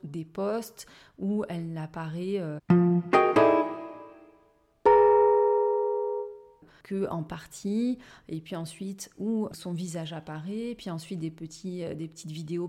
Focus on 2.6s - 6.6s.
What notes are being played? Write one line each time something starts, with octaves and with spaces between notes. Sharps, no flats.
F3
F#4 G#4 A#4 D#5 G5
D#4 E4 G#4 A4 D5
G#4 B4 A#5